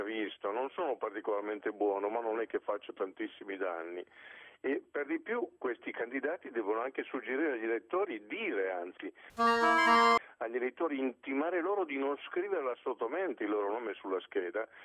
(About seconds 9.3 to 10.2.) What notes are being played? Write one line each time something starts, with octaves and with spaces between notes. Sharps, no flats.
A#3
A#5
E4
C6
A#3 A#5
C6